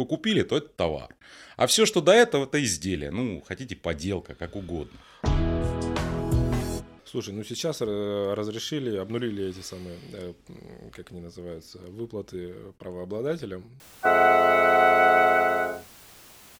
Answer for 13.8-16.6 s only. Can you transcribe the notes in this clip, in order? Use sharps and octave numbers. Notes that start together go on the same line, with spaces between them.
F2 G#3 E5 F#5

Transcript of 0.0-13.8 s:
купили, то это товар. А все, что до этого, это изделие. Ну, хотите поделка, как угодно. Слушай, ну сейчас э, разрешили, обнулили эти самые, э, как они называются, выплаты правообладателям.